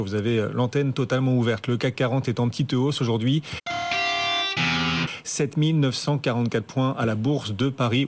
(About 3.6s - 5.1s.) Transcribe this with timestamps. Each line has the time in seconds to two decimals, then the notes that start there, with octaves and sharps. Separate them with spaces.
3.67 E4 F5
3.93 G4
4.57 E2 C3 E3